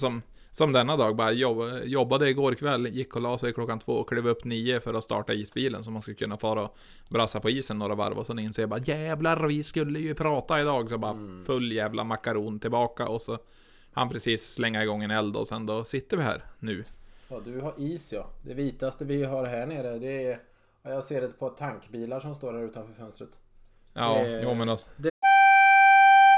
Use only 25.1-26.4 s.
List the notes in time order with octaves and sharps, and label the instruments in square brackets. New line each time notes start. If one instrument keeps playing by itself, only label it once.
[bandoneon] G5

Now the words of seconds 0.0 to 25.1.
som, som denna dag, bara jobb, jobbade igår kväll, gick och la sig klockan två och klev upp nio för att starta isbilen så man skulle kunna fara och brassa på isen några varv och sen inser jag bara jävlar, vi skulle ju prata idag, så bara full jävla makaron tillbaka och så han precis slänga igång en eld och sen då sitter vi här nu. Ja, du har is ja. Det vitaste vi har här nere det är... ja, Jag ser det på tankbilar som står här utanför fönstret. Ja, Det- jo men alltså, Det